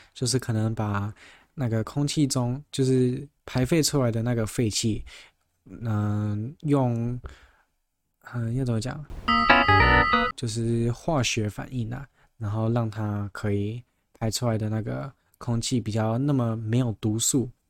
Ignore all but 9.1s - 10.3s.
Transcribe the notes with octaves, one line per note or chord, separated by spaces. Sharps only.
A#3 D#6 E6 B6
B3 C#4 E4 F4
G2 G#4 B6
B1 B3 D4 A#4
A#3 B4 D#6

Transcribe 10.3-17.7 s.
就是化学反应啊，然后让它可以排出来的那个。空气比较那么没有毒素，